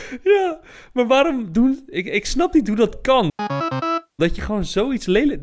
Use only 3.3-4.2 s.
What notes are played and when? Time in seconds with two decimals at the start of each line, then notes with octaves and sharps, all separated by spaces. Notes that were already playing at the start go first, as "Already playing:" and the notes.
3.39 G#3
3.50 C#3
3.61 E4
3.71 C3
3.82 E4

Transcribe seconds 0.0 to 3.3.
Ja, maar waarom doen... Ik, ik snap niet hoe dat kan.